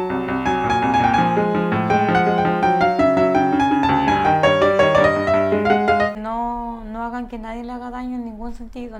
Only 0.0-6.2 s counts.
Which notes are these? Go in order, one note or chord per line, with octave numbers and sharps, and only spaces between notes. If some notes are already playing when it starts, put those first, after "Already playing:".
Already playing: F#3 A5
C2
C2
F#3 G#5
A#2
G#5
C2
G#5
A#2 G5
F3 G#5
G#3
F3
A2
G#3 G5
F3
F#5
G#3
G5
F3
F#3 G5
F#3 F5
C#3 E5
F#3 E5
C#3 G5
C#3
G#5
C#3
A5
D2
G2 G#5
D#3 G5
G2 C#5
G3 D5
D#3 C#5
G2 D5
D#5
G2
E5
G2
G#3
F5
G#3 F#5
G#3 F5
D#5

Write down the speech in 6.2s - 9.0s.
no, no hagan que nadie le haga daño en ningún sentido,